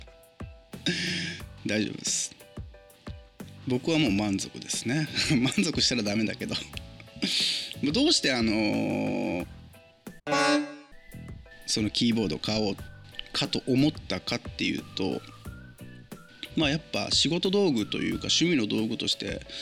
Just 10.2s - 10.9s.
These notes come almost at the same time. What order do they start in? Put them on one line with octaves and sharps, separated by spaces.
D3 C#4 D4